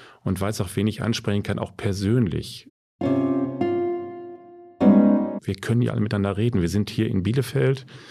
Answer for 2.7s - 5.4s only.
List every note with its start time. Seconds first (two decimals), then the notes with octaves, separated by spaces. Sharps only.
3.01 C3 C#4 F4
3.61 F4
4.80 G3 G#3 B3 C#4 D#4 F#4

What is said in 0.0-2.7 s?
und weiß auch, wen ich ansprechen kann, auch persönlich.